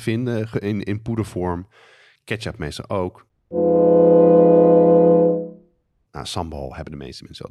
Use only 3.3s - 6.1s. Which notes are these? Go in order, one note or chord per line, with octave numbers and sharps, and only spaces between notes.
F2 F3 G#3 D#4 B4